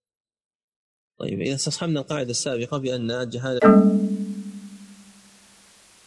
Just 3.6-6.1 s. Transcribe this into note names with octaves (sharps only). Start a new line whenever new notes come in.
G3 G#3 A#3 C#4 A4 D#5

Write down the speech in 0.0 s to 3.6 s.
طيب إذا استصحبنا القاعدة السابقة بأن الجهالة